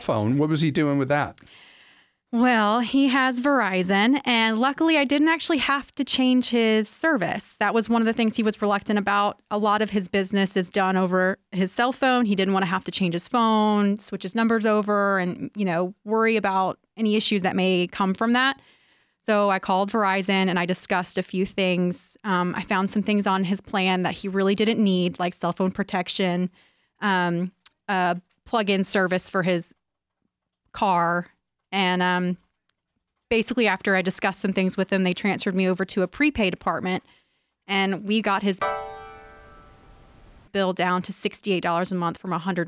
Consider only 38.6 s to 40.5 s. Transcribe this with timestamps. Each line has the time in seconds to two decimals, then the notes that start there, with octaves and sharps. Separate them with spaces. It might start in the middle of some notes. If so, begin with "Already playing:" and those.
38.61 A4 D5 E5 F#5 G5 B5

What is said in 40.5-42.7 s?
bill down to sixty-eight dollars a month from one hundred